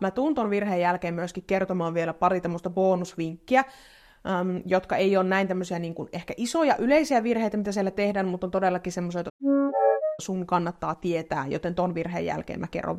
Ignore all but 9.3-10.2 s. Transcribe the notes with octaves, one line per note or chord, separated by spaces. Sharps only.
C#4
A4 C#5 D#5 G5
D#5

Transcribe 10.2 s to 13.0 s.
sun kannattaa tietää, joten ton virheen jälkeen mä kerron